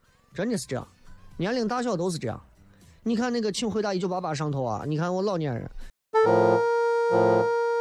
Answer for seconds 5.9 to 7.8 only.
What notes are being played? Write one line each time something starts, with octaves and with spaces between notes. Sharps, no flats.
A4
A2 F3 A#4
A2 F3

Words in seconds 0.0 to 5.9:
真的是这样，年龄大小都是这样。你看那个《请回答一九八八》上头啊，你看我老年人